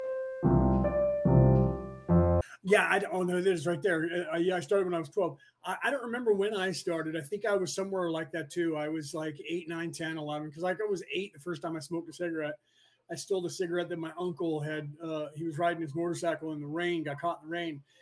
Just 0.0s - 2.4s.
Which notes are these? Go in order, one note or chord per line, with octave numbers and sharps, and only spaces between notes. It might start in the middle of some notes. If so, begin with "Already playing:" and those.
Already playing: C5
C2 C3 F3
D5
C2 C3 F3
F2 F3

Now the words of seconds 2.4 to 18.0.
Yeah, I don't oh, know. There's right there. Uh, yeah, I started when I was 12. I, I, don't remember when I started. I think I was somewhere like that too. I was like 8, 9, 10, 11. Because like I was 8 the first time I smoked a cigarette. I stole the cigarette that my uncle had. Uh, he was riding his motorcycle in the rain, got caught in the rain,